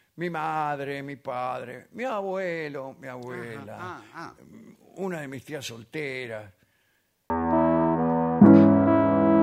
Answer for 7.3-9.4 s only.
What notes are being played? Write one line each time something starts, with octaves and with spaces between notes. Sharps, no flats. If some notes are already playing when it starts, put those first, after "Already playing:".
Already playing: E2
E4
B3
G#2 E3 C#4 E4
E4